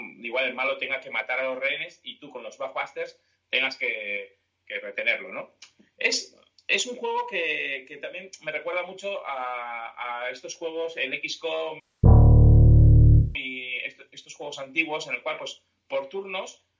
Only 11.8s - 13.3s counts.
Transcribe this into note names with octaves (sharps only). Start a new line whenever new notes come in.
D1